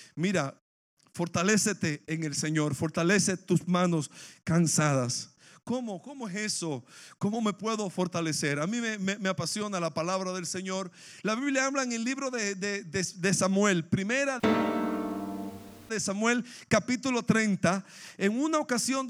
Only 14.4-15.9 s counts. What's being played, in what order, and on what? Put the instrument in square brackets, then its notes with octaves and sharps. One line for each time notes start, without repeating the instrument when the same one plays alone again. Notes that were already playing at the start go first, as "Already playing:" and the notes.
[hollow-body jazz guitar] G2 A3 A#3 D#4